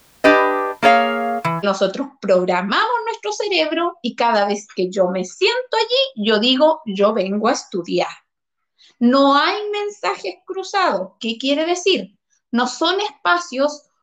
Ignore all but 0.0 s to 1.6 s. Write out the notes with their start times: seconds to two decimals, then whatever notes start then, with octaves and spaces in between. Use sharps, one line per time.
0.24 D4 G4 B4 D#5
0.83 A#3 G#4 C#5 F5
1.45 E3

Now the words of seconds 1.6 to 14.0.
nosotros programamos nuestro cerebro y cada vez que yo me siento allí, yo digo, yo vengo a estudiar. No hay mensajes cruzados. ¿Qué quiere decir? No son espacios